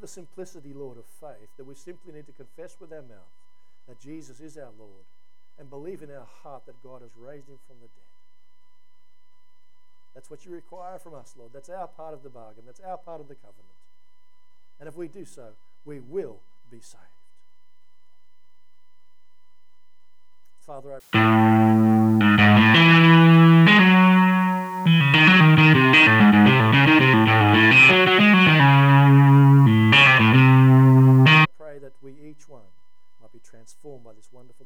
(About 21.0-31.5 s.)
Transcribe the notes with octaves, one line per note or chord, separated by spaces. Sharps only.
A2
G#2
G#2
A2
E3
G#3
F#3
E3
C#3
D#3
F#3
D#3
D#3
C3
D#3
A2
G#2
G#2
C3
A2
C#3
D#3
C3
A2
A2
G#2
A2
C3
F#3
F#3
G#3
F#3
D#3
C#3
A2
C#3
C3
A2
C3
D#3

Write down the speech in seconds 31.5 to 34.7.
pray that we each one might be transformed by this wonderful